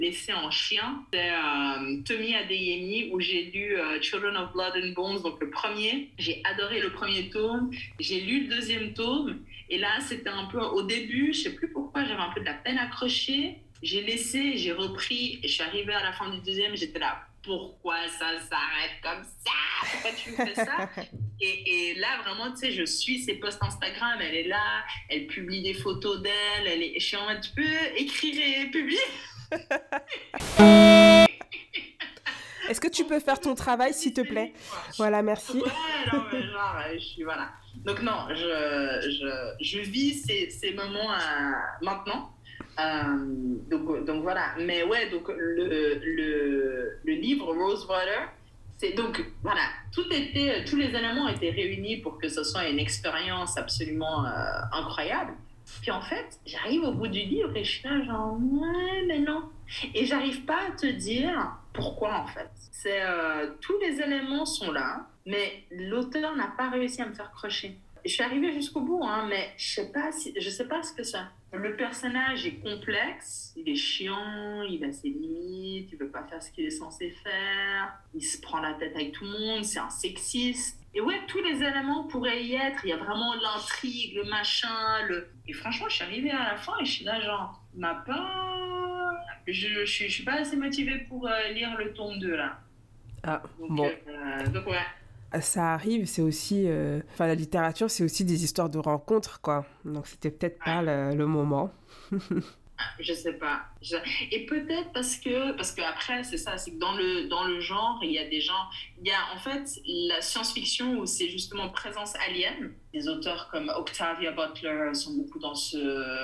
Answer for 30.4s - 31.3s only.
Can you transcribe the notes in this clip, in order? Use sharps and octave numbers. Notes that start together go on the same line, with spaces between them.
G#3 E4